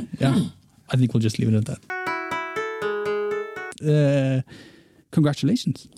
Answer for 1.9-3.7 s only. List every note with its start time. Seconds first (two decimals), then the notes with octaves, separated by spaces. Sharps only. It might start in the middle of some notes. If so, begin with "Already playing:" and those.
Already playing: F#4
2.07 E4
2.31 E4
2.56 A4
2.82 G#3
3.05 G#3
3.31 A4
3.56 F#4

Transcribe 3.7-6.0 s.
Uh, congratulations.